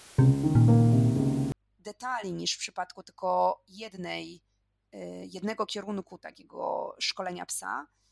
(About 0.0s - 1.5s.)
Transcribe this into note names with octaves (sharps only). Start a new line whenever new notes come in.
C#2 C3
D#3
A#2
A#3
C3
C#2